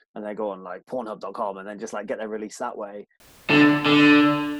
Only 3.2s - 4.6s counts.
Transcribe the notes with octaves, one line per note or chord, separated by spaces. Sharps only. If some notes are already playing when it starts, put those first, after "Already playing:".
D3
D3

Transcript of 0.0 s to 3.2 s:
and they go on like Pornhub.com and then just like get their release that way,